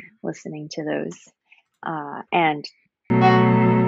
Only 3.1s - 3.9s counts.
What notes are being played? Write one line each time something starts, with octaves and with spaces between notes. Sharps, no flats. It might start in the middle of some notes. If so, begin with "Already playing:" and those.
Already playing: B2 F#3 A3
F#4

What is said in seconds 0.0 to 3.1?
listening to those. Uh, and